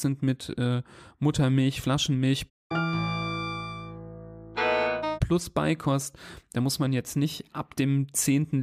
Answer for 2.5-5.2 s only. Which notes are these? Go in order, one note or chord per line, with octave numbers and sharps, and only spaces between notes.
E3 D6 F6
A1
A#2 E3 B3 A4 D#5
D#4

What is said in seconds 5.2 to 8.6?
plus Beikost. Da muss man jetzt nicht ab dem zehnten